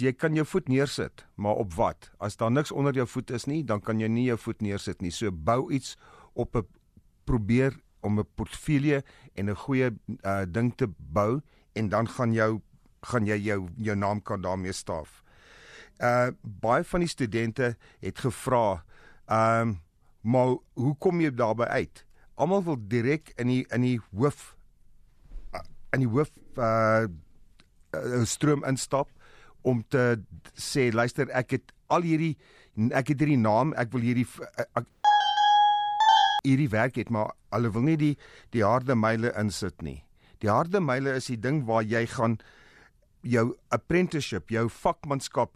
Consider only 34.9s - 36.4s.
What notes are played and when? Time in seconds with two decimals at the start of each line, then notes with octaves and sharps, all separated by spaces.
35.04 G#5
35.20 G5
35.37 G#5
36.00 A5
36.09 G5
36.17 G#5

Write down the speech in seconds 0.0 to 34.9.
jy kan jou voet neersit, maar op wat? As daar niks onder jou voet is nie, dan kan jy nie jou voet neersit nie. So bou iets op 'n probeer om 'n portefeulje en 'n goeie uh, ding te bou en dan gaan jou gaan jy jou jou naam kan daarmee staaf. Uh baie van die studente het gevra, ehm um, maar hoe kom jy daarby uit? Almal wil direk in die in die hoof in die hoof uh, stroom instap om te sê luister ek het al hierdie ek het hierdie naam ek wil hierdie ek,